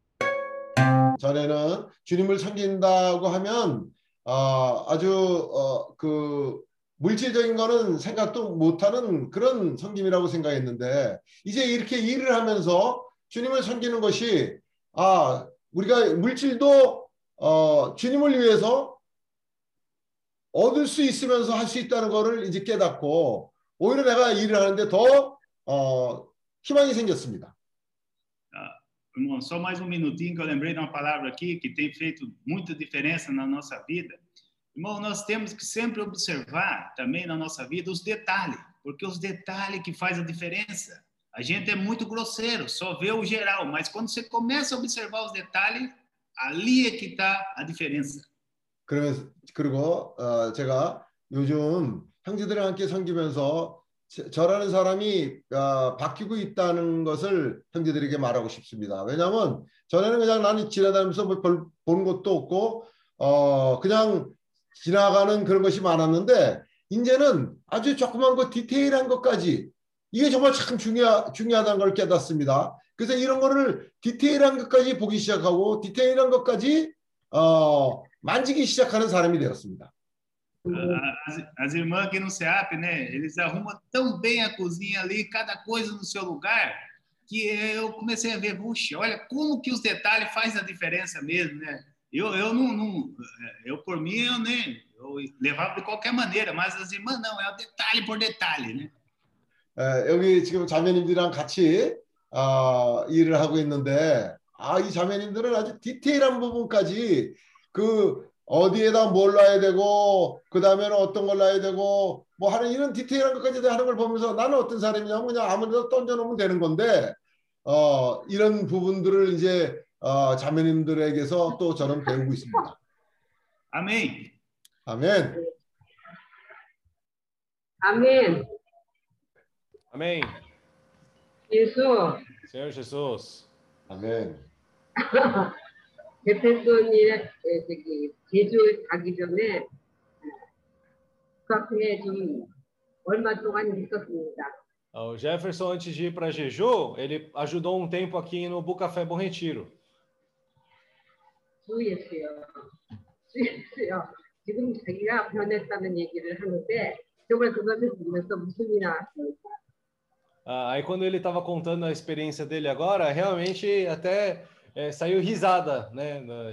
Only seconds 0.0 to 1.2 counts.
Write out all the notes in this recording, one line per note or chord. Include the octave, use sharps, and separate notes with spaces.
C#5
C3